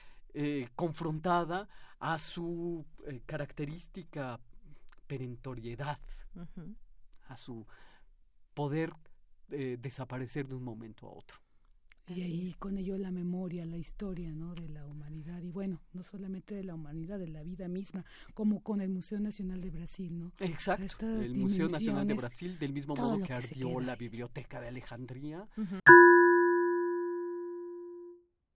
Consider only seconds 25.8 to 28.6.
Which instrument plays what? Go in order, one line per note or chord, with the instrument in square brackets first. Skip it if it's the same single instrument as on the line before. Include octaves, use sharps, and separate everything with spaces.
[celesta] F4 B5 F#6 G#6 A6